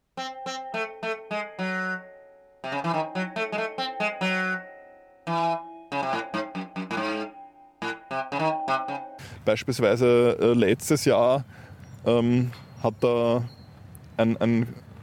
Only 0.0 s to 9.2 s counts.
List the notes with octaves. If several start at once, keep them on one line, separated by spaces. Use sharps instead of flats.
C4
C4
A3
A3
G#3
F#3
C3
C#3
E3
D#3
F#3
A3
G#3
A3
C4
G#3
F#3
E3
C#3
C3
A2
G#2
F#2
F#2
A2
G#2
A2
C3
C#3
D#3
C3
C#3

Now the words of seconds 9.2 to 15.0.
beispielsweise äh, letztes Jahr ähm, hat da ein, ein